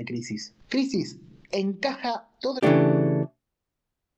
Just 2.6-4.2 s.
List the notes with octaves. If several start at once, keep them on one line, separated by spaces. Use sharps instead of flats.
C#3 E3 A3 D4 G4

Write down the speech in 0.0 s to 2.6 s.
Crisis. Crisis encaja todo